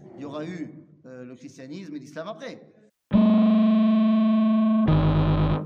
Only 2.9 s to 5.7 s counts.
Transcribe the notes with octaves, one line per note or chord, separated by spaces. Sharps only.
G3 A3
G1 D#3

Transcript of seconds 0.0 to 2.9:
y aura eu euh, le christianisme et l'islam après,